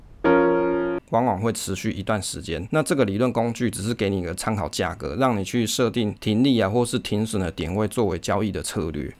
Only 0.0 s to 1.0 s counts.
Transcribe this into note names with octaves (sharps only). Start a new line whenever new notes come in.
F3 C#4 A#4